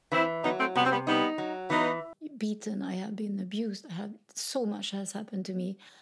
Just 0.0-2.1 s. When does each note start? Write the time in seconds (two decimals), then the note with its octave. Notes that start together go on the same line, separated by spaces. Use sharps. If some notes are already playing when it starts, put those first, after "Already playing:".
0.12 E3 C4 E4
0.43 F#3 B3 D#4
0.59 A3 C4
0.75 C3 G3 B3
0.84 C4
0.91 G3 B3
1.06 G3 B3 D#4
1.38 F#3
1.70 E3 B3 D#4